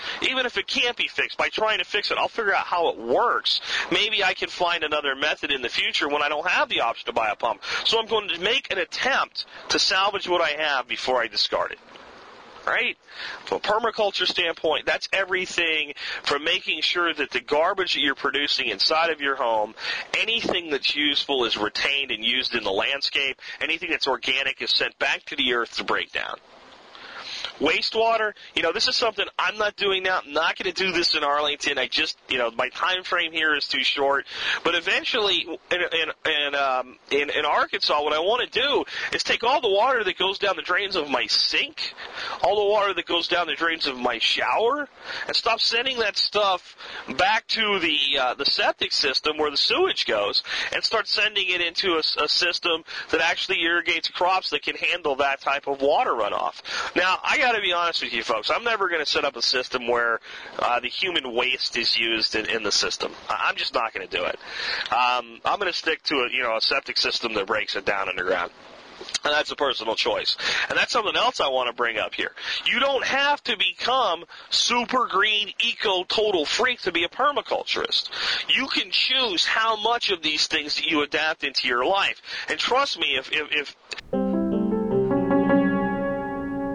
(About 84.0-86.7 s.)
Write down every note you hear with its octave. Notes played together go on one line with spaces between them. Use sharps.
G3 C4
E4
G3 A3
A4
C3 G3
C#4
F#3
C#4
G3
C#4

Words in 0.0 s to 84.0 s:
Even if it can't be fixed, by trying to fix it, I'll figure out how it works. Maybe I can find another method in the future when I don't have the option to buy a pump. So I'm going to make an attempt to salvage what I have before I discard it right? From a permaculture standpoint, that's everything from making sure that the garbage that you're producing inside of your home, anything that's useful is retained and used in the landscape, anything that's organic is sent back to the earth to break down. Wastewater, you know, this is something I'm not doing now. I'm not going to do this in Arlington. I just, you know, my time frame here is too short. But eventually, in in in, um, in, in Arkansas, what I want to do is take all the water that goes down the drains of my sink, all the water that goes down the drains of my shower, and stop sending that stuff back to the uh, the septic system where the sewage goes, and start sending it into a, a system that actually irrigates crops that can handle that type of water runoff. Now, I got to be honest with you, folks. I'm never going to set up a system where uh, the human waste is used in, in the system. I'm just not going to do it. Um, I'm going to stick to a you know a septic system that breaks it down underground. And that's a personal choice. And that's something else I want to bring up here. You don't have to become super green, eco, total freak to be a permaculturist. You can choose how much of these things that you adapt into your life. And trust me, if, if, if